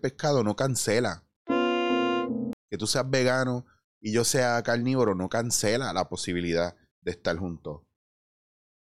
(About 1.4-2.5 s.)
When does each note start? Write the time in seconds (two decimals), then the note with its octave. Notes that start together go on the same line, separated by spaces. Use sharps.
1.49 B3 C#4 F4
1.89 A#3 C4
2.28 A3 B3